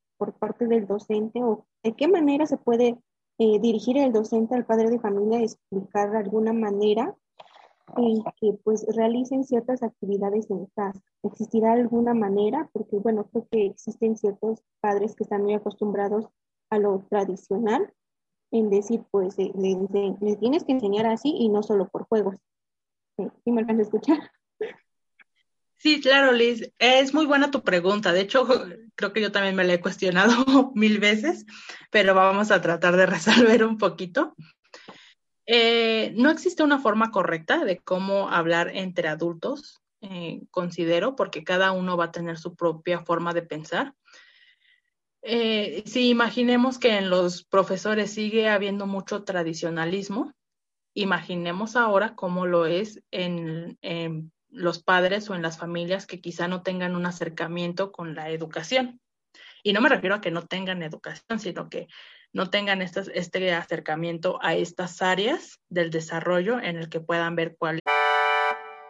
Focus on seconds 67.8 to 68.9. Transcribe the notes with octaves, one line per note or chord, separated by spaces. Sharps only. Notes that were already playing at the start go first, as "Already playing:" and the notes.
A4 D5 F#5 G5 B5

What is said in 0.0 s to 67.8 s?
por parte del docente o de qué manera se puede eh, dirigir el docente al padre de familia, explicar de alguna manera en que pues realicen ciertas actividades en casa. ¿Existirá alguna manera? Porque bueno, creo que existen ciertos padres que están muy acostumbrados a lo tradicional en decir, pues eh, le, le, le, tienes que enseñar así y no solo por juegos. ¿Sí, ¿Sí me van a escuchar? Sí, claro, Liz. Es muy buena tu pregunta. De hecho, creo que yo también me la he cuestionado mil veces, pero vamos a tratar de resolver un poquito. Eh, no existe una forma correcta de cómo hablar entre adultos, eh, considero, porque cada uno va a tener su propia forma de pensar. Eh, si imaginemos que en los profesores sigue habiendo mucho tradicionalismo, imaginemos ahora cómo lo es en, en los padres o en las familias que quizá no tengan un acercamiento con la educación. Y no me refiero a que no tengan educación, sino que no tengan este acercamiento a estas áreas del desarrollo en el que puedan ver cuál